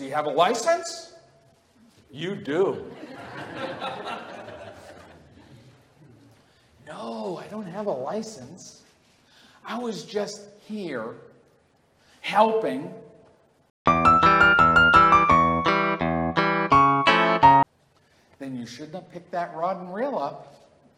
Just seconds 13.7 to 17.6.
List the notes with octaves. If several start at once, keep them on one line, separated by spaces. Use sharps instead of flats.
E2 D6
E6
E3 G3 E6
F6
E2 E6
F6
E3 G3 E6
D6
E2 C#6
E3 G3
E2
E3 G3
C#3 C#6
F3 A3 C#4 E4
C#3 A#5